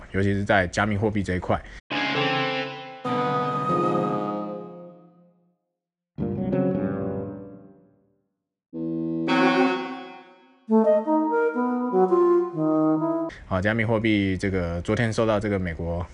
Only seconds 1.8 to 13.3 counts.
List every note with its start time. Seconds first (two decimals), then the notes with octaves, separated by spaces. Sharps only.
1.92 D2 C#3 G#3 D4 C5 G#5 G#6
2.15 C#3 E3 A4 C5 G5
3.05 C2 B2 D3 B3 D#6
3.69 G#2 F3
6.18 D2 G2 A#2
6.35 C2 F#3
6.52 C#3 F#3 C4
6.74 D1 A#1 G2 C#4
8.74 E2
9.28 F#3 C4 F#4
10.69 A3
10.85 D#5
11.06 D#4
11.30 A#4
11.55 B3
11.91 F#3
12.09 F4
12.53 D#3
12.99 E4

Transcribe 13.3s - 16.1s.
啊，加密货币这个昨天受到这个美国